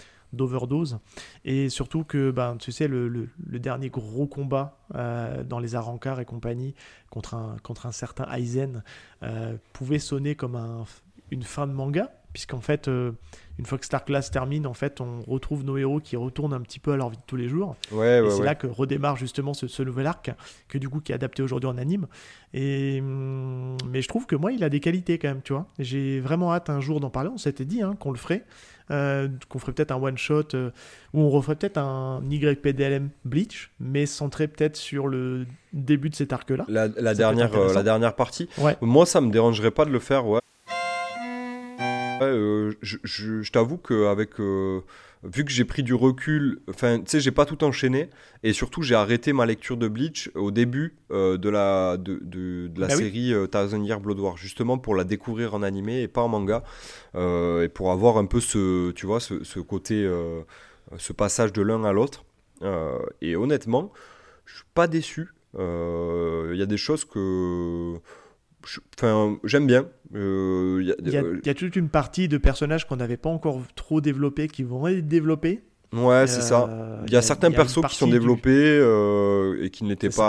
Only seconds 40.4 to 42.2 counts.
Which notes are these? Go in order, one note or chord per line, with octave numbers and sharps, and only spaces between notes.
C5 F5
B3
B2 G5